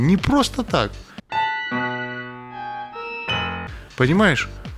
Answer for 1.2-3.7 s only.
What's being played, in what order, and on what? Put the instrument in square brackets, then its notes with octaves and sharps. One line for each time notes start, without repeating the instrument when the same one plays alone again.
[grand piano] A5 [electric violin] F#6 B6
[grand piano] B2
[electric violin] G5 G#5
A#4 E6
[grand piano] F1 D#7 F#7